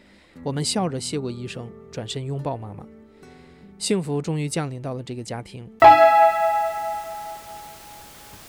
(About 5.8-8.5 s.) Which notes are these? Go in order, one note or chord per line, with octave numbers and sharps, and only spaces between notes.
E5 G#5